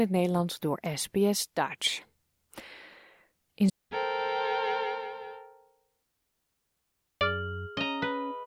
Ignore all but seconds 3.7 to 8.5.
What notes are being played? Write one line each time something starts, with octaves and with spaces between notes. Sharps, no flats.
A4 A#4 C5 G5
F#2 G#4 D5 F6 F#7
C#4 D#5 A#5
B4